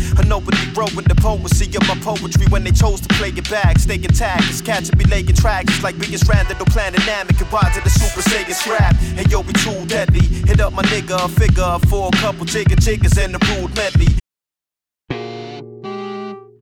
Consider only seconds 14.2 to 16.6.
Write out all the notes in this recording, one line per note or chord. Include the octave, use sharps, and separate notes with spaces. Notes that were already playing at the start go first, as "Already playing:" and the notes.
A#2 D3 F#4 G#4 F5
G#3 G4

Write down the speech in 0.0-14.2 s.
I know what they wrote with the poesy of my poetry when they chose to play it back. Stay intact, it's catching me laying tracks. It's like biggest random, no planet dynamic, and why to the super Sega scrap. Hey yo, we too deadly. Hit up my nigga, a figure for a couple jigger jiggers and the rude medley.